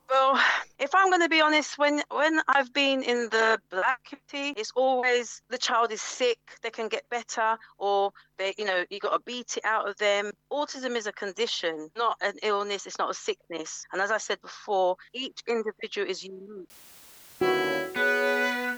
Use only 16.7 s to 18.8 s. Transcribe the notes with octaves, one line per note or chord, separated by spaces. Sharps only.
D#2 D3 C#4 E4 F#4
B3 G#4 B4 C#5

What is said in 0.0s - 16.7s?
Well, if I'm going to be honest, when when I've been in the black community, it's always the child is sick, they can get better, or they, you know, you got to beat it out of them. Autism is a condition, not an illness. It's not a sickness. And as I said before, each individual is unique.